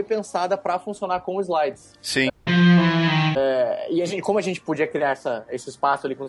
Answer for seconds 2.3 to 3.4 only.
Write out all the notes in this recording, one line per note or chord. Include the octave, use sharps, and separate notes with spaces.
F3
E3
D#3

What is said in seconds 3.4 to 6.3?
É, e a gente, como a gente podia criar essa- esse espaço ali com os